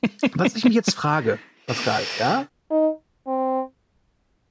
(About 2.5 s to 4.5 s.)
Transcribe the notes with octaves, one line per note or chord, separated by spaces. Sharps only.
D#4
C4